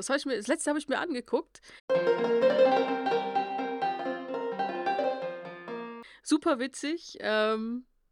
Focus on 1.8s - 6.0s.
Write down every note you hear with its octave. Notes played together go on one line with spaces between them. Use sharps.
C5
F3
A#4
A#3
A#4
G3 C5
D5
C5
C4
G4
A#4
C4
G4
G3 A#4
C4 G4
C4 A#4
F3 G4
F4
C4
C4
A#4
G3
G4
F4
C4
G4
C4 D5
C5
F3
F3
A#3